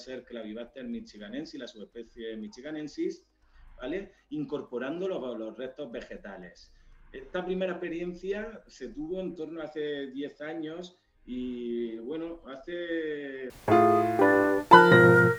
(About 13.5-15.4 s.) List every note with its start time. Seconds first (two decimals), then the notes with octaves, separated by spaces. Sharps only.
13.68 A2 F4 G#4
14.19 D4 G4 B4
14.71 F3 F4 A#4 A5 B5 F#6
14.92 G#2 B2 F3 A#6